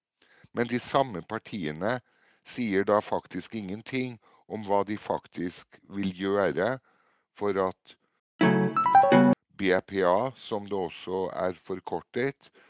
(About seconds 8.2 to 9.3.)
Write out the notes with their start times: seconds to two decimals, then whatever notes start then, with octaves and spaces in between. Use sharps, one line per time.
8.41 C#3 F#3 A3 E4
8.77 E6
8.86 B5
8.95 G5
9.03 C#5
9.12 C#3 G3 B3 F#4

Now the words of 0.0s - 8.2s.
Men de samme partiene sier da faktisk ingenting om hva de faktisk vil gjøre for at